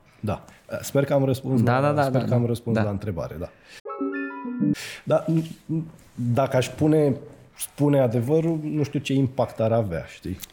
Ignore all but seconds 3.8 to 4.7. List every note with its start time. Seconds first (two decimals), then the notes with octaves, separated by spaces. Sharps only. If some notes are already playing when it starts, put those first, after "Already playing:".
3.85 G#4 A#4 C#5 G#5 C#6 E6
3.99 C#4 G4
4.12 F6 A6 D#7
4.30 B5
4.45 B3 A#4
4.60 D3 F#3 G#3 A3 D4 B4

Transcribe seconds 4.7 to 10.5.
Dar m- m- dacă aș pune, spune adevărul, nu știu ce impact ar avea, știi?